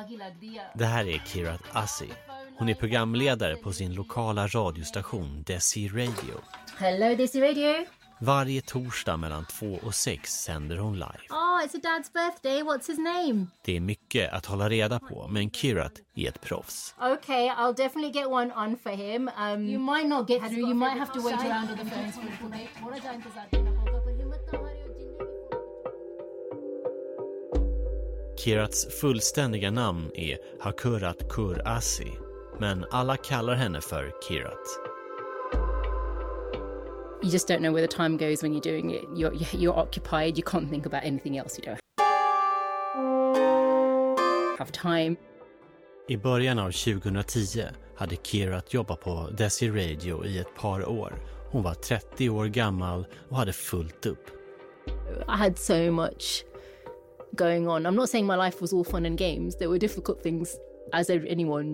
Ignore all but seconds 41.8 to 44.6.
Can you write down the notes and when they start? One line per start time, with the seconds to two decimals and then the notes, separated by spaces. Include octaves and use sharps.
41.98 G4 G#4 D5
42.96 C4
43.34 D#4 A4 A#5
44.17 F4 C5 D5 D#5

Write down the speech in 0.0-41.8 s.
आगी लग दिया Det här är Kirat Assi. Hon är programledare på sin lokala radiostation Desi Radio. Hello, Desi Radio. Varje torsdag mellan två och sex sänder hon live. Oh, it's a dad's birthday. What's his name? Det är mycket att hålla reda på, men Kirat är ett proffs. Okay, I'll definitely get one on for him. Um, you might not get through. You might have to wait around on the phone. Kirats fullständiga namn är Hakurat Kur Asi, men alla kallar henne för Kirat. You just don't know where the time goes when you're doing it. You're, you're occupied, you can't think about anything else, you don't